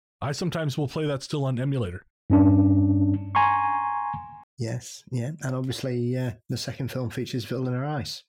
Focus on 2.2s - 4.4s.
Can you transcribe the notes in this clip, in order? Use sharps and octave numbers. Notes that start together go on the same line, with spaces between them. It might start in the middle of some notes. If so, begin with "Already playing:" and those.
G2 C#4 D4
G#5 A#5 C6 C#6